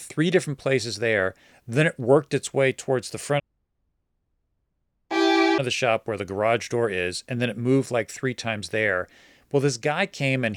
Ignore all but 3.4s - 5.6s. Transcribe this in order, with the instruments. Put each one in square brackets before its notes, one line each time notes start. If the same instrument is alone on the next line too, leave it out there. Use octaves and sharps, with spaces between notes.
[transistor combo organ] E4 G#5 [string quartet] G4